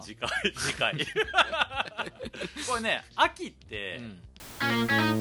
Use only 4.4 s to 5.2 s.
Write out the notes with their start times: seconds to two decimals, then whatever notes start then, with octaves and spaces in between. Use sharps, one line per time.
4.61 A#2 C#4
4.70 A#3
4.89 A2 C#4
4.98 D#4